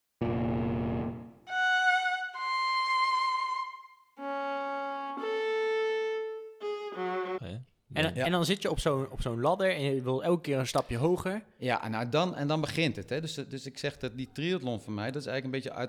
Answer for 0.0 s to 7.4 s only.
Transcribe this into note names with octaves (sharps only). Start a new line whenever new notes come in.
F1 A#2
F#5
C6
C#4
A4
G#4
F#3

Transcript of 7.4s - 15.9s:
Hè. En, Ja. en dan zit je op zo'n op zo'n ladder en je wil elke keer een stapje hoger. Ja, en, nou dan, en dan begint het. Hè. Dus, dus ik zeg dat die triathlon van mij, dat is eigenlijk een beetje uit